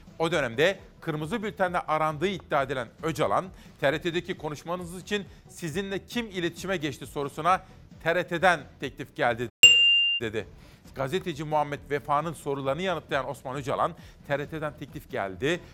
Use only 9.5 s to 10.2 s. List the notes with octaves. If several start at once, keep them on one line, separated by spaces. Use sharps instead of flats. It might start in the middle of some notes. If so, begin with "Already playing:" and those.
F7